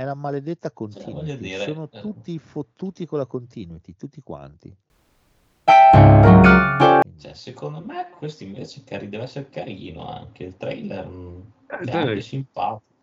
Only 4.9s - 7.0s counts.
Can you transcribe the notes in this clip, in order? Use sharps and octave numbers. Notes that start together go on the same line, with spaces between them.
E5 G5 A5 E6 B6 D7
C#2 G#2 C4 C#7
F#3 F#4 A#4
D6 F6 F#6 A6 C#7 D#7
C#4 F4 G4 A4 C5 D5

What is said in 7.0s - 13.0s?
Cioè, secondo me questo invece cari- deve essere carino anche, il trailer mm, eh, è anche simpatico.